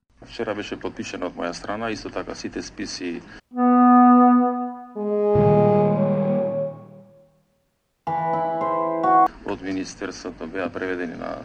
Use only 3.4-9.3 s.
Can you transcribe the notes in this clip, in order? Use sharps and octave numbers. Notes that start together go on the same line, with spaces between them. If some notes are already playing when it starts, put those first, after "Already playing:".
B3
G#3
A#2 D#3 G3
C#5
E3
E4
C5
F#4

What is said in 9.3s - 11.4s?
од Министерството беа преведени на